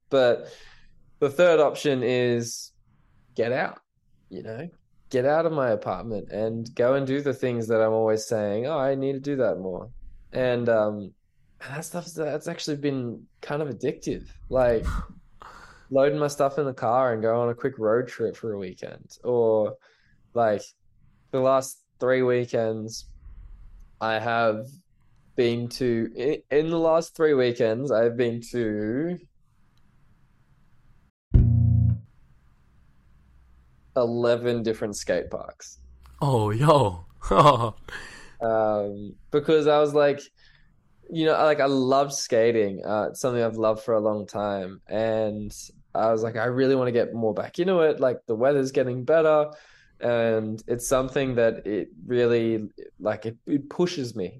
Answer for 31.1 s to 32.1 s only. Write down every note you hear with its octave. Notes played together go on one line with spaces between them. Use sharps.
F2 A#2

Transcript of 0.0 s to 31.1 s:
But the third option is get out. You know, get out of my apartment and go and do the things that I'm always saying. Oh, I need to do that more. And um, that stuff that's actually been kind of addictive. Like loading my stuff in the car and go on a quick road trip for a weekend, or like the last three weekends, I have been to in the last three weekends. I've been to